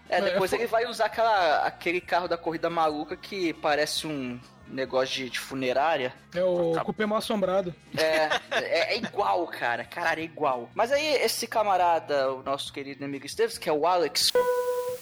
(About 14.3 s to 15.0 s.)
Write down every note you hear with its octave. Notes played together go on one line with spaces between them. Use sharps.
B4